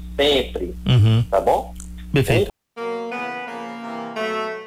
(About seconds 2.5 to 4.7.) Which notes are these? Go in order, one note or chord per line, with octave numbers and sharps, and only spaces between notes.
B2 F#3 A#3
C#3 E3 B3
C#3 F3 A#3
C3 E3
B2 F#3 A3